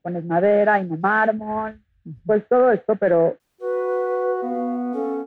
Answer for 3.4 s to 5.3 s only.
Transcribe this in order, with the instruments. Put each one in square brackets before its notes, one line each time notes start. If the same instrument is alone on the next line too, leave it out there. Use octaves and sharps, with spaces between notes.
[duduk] F#4 [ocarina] B4
[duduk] B3 [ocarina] F5
[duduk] C#4 [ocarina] A4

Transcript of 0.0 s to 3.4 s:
pones madera y no mármol, pues todo esto, pero,